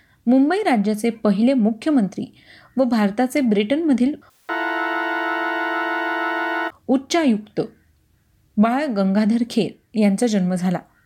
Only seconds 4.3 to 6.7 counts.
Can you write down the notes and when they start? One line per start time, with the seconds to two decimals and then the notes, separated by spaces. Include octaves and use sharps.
4.49 E4 F4 A4 F#5 A#5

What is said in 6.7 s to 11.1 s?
उच्चायुक्त बाळ गंगाधर खेर यांचा जन्म झाला.